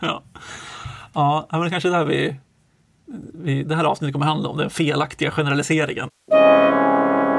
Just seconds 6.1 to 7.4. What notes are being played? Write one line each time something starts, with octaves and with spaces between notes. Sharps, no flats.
C2 C3 E3 G#3 C#4 D#5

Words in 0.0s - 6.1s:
Ja, ja men kanske är där vi, det här avsnittet kommer handla om, den felaktiga generaliseringen.